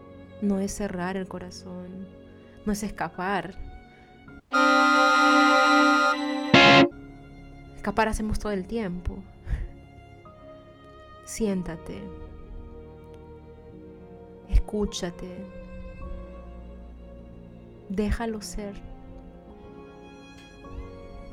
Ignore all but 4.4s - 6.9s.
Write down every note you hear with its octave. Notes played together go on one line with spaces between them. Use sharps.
C4 D4 D#6 F6 B6
C#4 F4